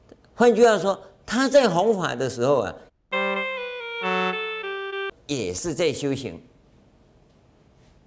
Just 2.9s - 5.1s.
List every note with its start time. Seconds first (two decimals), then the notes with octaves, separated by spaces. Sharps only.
3.13 G3 C5
3.36 C5
3.58 B4
3.81 A#4
4.03 F#3 A4
4.33 A4
4.63 G4
4.92 G4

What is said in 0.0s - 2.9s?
换句话说，他在弘法的时候啊，